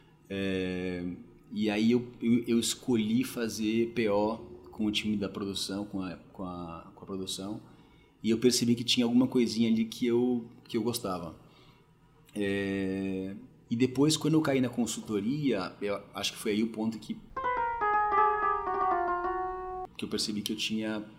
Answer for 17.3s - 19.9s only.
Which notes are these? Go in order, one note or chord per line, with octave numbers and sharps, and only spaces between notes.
C5
B4
A#4
G#4
G#4
G4
G#4
G4
F#4
G4
F#4
F4
F4
F#4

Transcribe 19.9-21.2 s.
que eu percebi que eu tinha